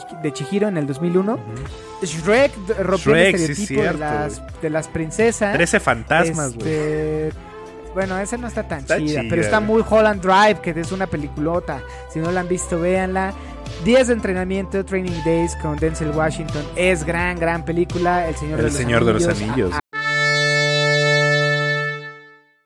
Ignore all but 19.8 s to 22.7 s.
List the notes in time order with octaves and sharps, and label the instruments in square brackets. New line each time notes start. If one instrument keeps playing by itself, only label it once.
[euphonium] D3 [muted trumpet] A4